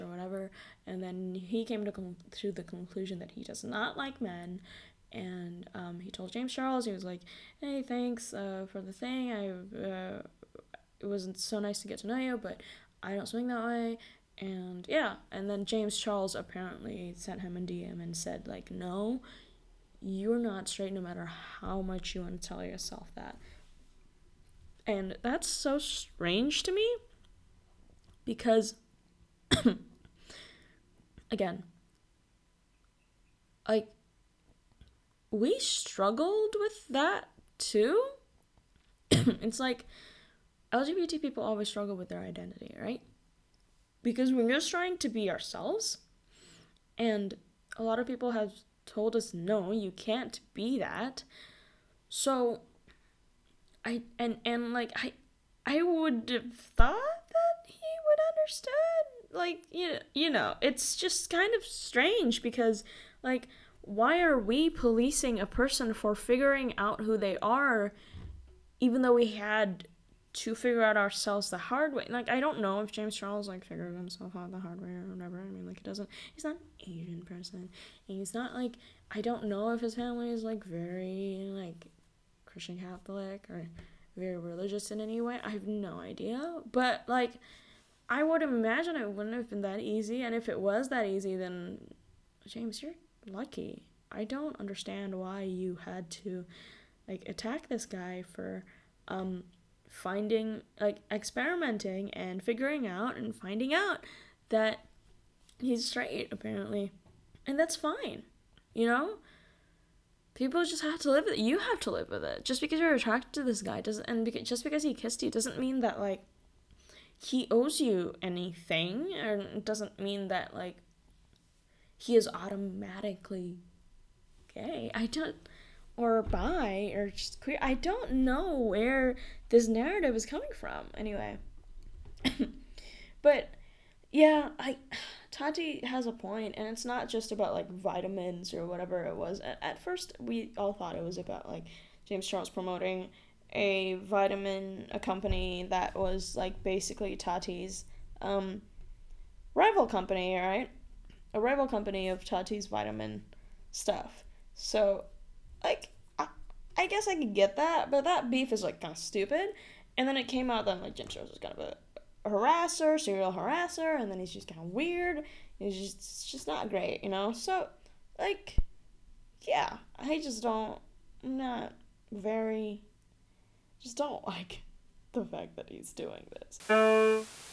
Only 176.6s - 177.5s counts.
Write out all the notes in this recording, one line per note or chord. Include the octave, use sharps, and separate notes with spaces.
A3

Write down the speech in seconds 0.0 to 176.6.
or whatever, and then he came to con- to the conclusion that he does not like men. And um, he told James Charles, he was like, "Hey, thanks uh, for the thing. I uh, it wasn't so nice to get to know you, but I don't swing that way. And yeah, and then James Charles apparently sent him a DM and said, like, no, you're not straight no matter how much you want to tell yourself that. And that's so strange to me because, again, like, we struggled with that too. it's like, LGBT people always struggle with their identity, right? Because we're just trying to be ourselves, and a lot of people have told us, no, you can't be that. So, I, and, and like, I, I would have thought that he would understand. Like, you, you know, it's just kind of strange because, like, why are we policing a person for figuring out who they are even though we had to figure out ourselves the hard way. Like I don't know if James Charles like figured himself out the hard way or whatever. I mean, like he doesn't. He's not an Asian person. And he's not like I don't know if his family is like very like Christian Catholic or very religious in any way. I have no idea. But like I would imagine it wouldn't have been that easy. And if it was that easy, then James, you're lucky. I don't understand why you had to like attack this guy for um finding like experimenting and figuring out and finding out that he's straight apparently. And that's fine you know? People just have to live with it. You have to live with it. Just because you're attracted to this guy doesn't and because, just because he kissed you doesn't mean that like he owes you anything it doesn't mean that like he is automatically gay. I don't or bi or just queer. I don't know where this narrative is coming from. Anyway. but yeah, I Tati has a point and it's not just about like vitamins or whatever it was. At, at first we all thought it was about like James Charles promoting a vitamin a company that was like basically Tati's um rival company, right? A rival company of Tati's vitamin stuff. So like I, I guess I could get that, but that beef is like kind of stupid. And then it came out that like Jim was kind of a, a harasser, serial harasser, and then he's just kind of weird. He's just it's just not great, you know. So like, yeah, I just don't. I'm not very. Just don't like the fact that he's doing this.